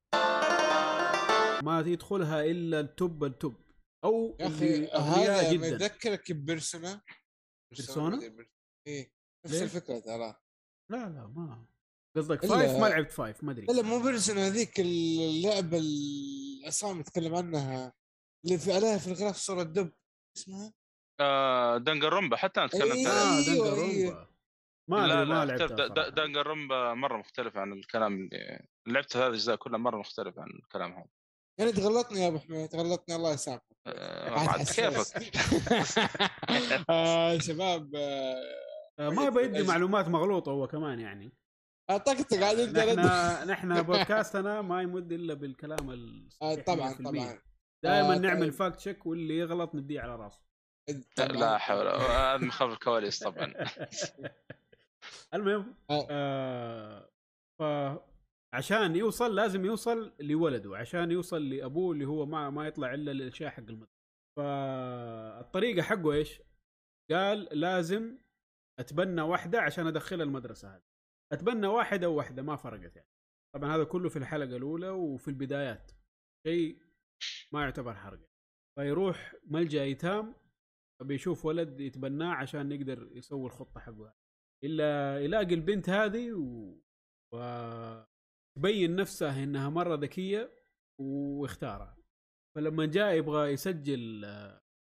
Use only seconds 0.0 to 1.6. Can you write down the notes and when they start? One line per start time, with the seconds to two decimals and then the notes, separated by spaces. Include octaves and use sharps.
0.13 F3 A3 D4
0.42 D#4
0.50 F4
0.59 D#4
0.70 D#3 G3 C4
0.99 F4
1.14 G4
1.29 A3 D4 A4